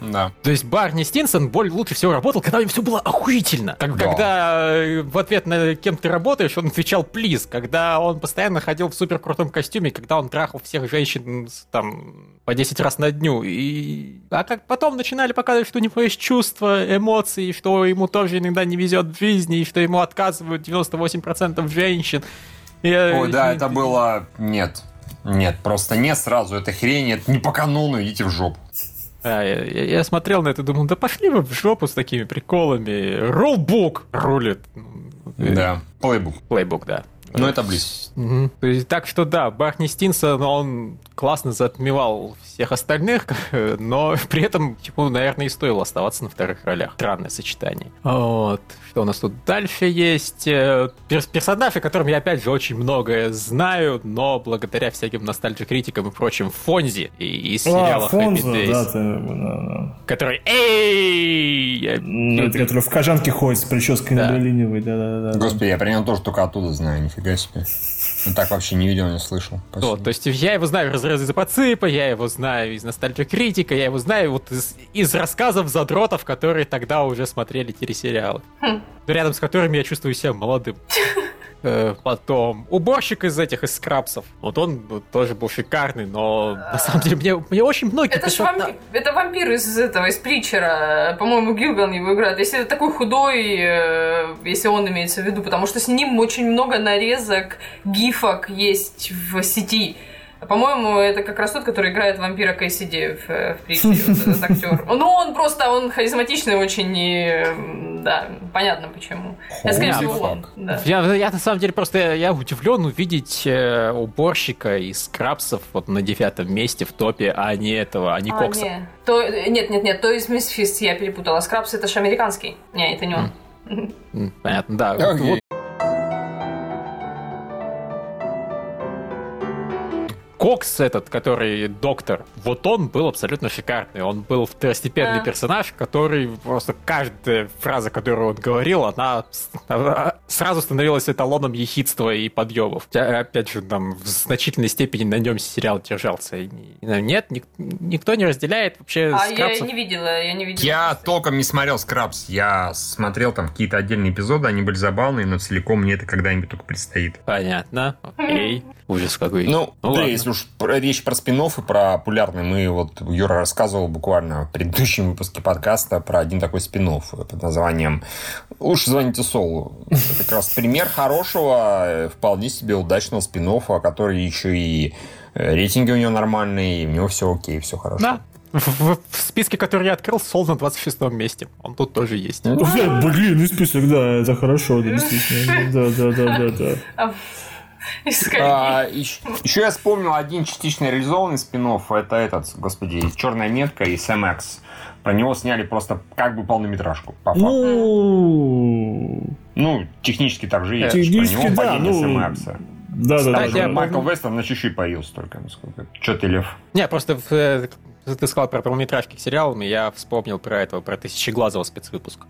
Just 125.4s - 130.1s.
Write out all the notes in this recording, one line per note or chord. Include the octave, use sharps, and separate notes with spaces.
E1 C5
E2 C3 E3 E5
E1 F#5
E2 C3 E3 G5
D2 F#5
G5
D3 A3 F#5
G5
D2 F#5
D5
D3 A3 E5
E1 D5
D2 C3 G3 E5
E1 D5
D2 C3 G3 C5
D2 B4
D3 A3 G4
D2 F#4
E4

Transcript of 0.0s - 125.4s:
да. То есть Барни Стинсон боль лучше всего работал, когда у него все было охуительно. Как- Да. Когда э, в ответ на кем ты работаешь, он отвечал плиз. Когда он постоянно ходил в супер крутом костюме, когда он трахал всех женщин там по 10 раз на дню. И... А как потом начинали показывать, что у него есть чувства, эмоции, что ему тоже иногда не везет в жизни, и что ему отказывают 98% женщин. И, Ой, да, и- это было... Нет. Нет, просто не сразу. Это хрень, это не по канону, идите в жопу. Да, я, я- смотрел на это и думал, да пошли вы в жопу с такими приколами. Рулбук рулит. Да, плейбук. Плейбук, да. Но это близ. Мгм. То есть, так что да, Барни Стинсон, он классно затмевал всех остальных, но при этом ему, наверное, и стоило оставаться на вторых ролях. Странное сочетание. Вот. Что у нас тут дальше есть? Э, перс- Персонаж, о котором я, опять же, очень многое знаю, но благодаря всяким ностальджи-критикам и прочим, Фонзи и из А, сериала Happy Фонзо, Days, да, ты, да, да. который «Эй!» я- Ну, это который в кожанке ходит с прической Да. на длинневой, да, да, да. Господи, я про него тоже только оттуда знаю, нифига себе. Ну, так вообще не видел, не слышал. Спасибо. то есть я его знаю из разреза Запаципа, я его знаю из Ностальджи Критика, я его знаю вот из, из рассказов задротов, которые тогда уже смотрели телесериалы. Хм. Рядом с которыми я чувствую себя молодым. Э, Потом уборщик из этих, из скрабсов. Вот он тоже был шикарный, но на самом деле мне, мне очень многие Это пишут, вампир, это вампир из этого, из Притчера. По-моему, Гилган его играет. Если это такой худой, э, если он имеется в виду, потому что с ним очень много нарезок, гифок есть в сети. По-моему, это как раз тот, который играет вампира Кэссиди в, э, в Притчере, вот этот актер. Ну, он просто, он харизматичный очень, и да, понятно почему. Это, скорее всего, он. Да. Я, я на самом деле просто я удивлен увидеть э, уборщика из скрабсов вот на девятом месте в топе, а не этого, а не А, Кокса. не. То, нет, нет, нет, то из Мисфист я перепутала. Скрабс это же американский. Не, это не он. М, Понятно, да. Окей. Вот,